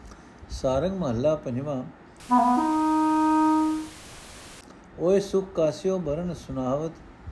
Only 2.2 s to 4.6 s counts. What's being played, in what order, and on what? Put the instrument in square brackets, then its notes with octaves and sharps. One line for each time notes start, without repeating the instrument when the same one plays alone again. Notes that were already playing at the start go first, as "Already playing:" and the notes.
[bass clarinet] B3
A#3
B3
D#4